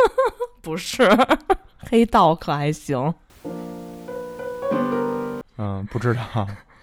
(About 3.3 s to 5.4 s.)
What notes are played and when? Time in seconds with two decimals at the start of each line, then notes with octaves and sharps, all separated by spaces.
3.45 F3 A#3 D4
4.08 B4
4.39 B4
4.62 C#5
4.71 D3 G3 B3 D4 C5
4.92 A#4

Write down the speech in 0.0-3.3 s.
不是，黑道可还行。